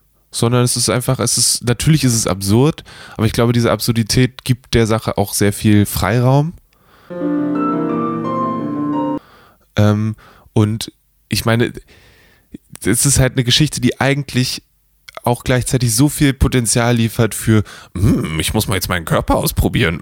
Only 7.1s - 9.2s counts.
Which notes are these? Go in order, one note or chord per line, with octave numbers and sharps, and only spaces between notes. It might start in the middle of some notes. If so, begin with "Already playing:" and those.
Already playing: F3
D4
C3
A#3 E6
E3
A#2 D6
A#2
C4 C6
A3
D3
D3
C4 A#5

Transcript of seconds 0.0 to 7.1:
sondern es ist einfach, es ist, natürlich ist es absurd, aber ich glaube, diese Absurdität gibt der Sache auch sehr viel Freiraum.